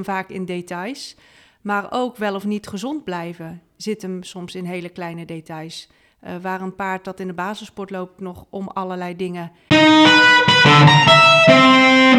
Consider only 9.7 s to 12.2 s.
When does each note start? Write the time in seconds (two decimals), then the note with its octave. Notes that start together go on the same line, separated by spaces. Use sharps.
9.71 D#4
10.05 B4
10.48 B4
10.65 D3
10.88 A#5
11.07 E5
11.49 C4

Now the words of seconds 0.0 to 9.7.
vaak in details. Maar ook wel of niet gezond blijven zit hem soms in hele kleine details. Waar een paard dat in de basissport loopt nog om allerlei dingen